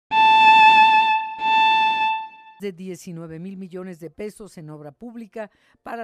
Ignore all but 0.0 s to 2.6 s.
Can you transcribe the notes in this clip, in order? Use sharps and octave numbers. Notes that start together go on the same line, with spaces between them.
A5
A5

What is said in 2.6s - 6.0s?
de 19 mil millones de pesos en obra pública para